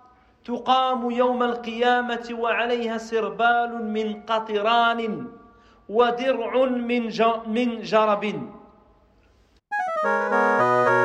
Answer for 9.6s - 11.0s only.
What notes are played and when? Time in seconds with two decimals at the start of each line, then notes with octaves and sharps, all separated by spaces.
9.72 G#5
9.79 F#5
9.87 E5
9.96 D#5
10.04 G#3 A#4 C#5
10.20 B4
10.31 B3 A#4 C#5
10.59 B2 B4 D#5
10.86 B2 A#4 C#5